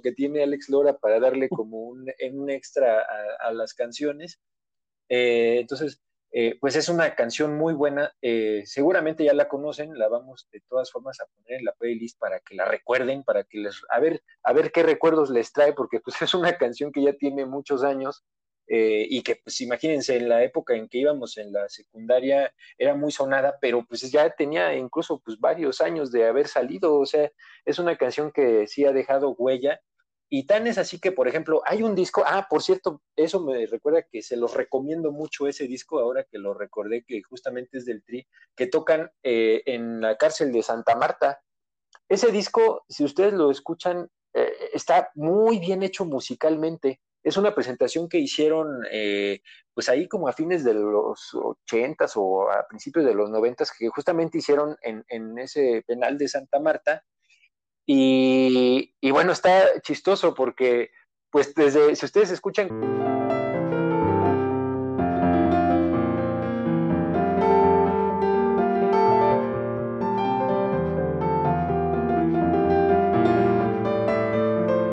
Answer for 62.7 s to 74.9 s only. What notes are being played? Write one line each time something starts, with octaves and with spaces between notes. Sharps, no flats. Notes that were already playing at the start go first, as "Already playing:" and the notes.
Already playing: A2
C3 G4
F5
C3 E5
D5
C3 E5
E3 C5
A#4
E3
A4
G2
G4
F4
C3 G4
C3
C3
F2 F4
F4
F2
E4
F2
F4
C4 E4
A#2
C4
A#3
E3
F2
G3 F4
G3 A4
G4
F2
G3 A4
G3
G4
A#3
G3 F4
G4
G3
A4
A#2
E5
D5
A#2 C5
D5
A#2
A#2
G3 A5
G5
C3 A5
C5
G3 D5
D5
E2 C5
D3 C5
F3 A4
E2 F4
E2 G4
A#3 F4
F4
E3 E4
F4
F2
G4
F2
G4
G3 F4
A#2 E4
F4
G3
A2 G4
A2 D5
A2 E5
A3 D5
F3
C5